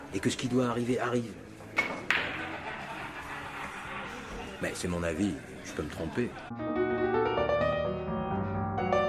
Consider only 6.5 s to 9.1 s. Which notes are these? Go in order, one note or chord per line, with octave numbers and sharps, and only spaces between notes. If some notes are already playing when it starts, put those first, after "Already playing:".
Already playing: A#2
D#4
A#2
F#4
A#2 D#4
F#4
G4
A#2 A4
A#4
D#2 D5
D5
D#2 D#5
D#5
F#3
A1
G2
A1
F#3 F#5
D5